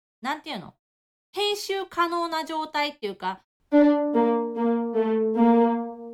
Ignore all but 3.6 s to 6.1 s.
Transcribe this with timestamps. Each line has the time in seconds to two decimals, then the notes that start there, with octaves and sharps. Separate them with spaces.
3.73 D4
4.14 A#3
4.55 A#3
4.96 A3
5.37 A#3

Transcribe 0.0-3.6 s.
なんていうの？編集可能な状態っていうか、